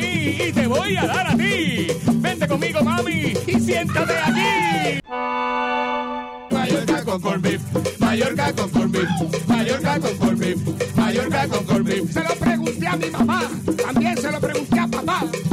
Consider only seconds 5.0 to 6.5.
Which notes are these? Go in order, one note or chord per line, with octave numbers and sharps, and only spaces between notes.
B3 D5 A5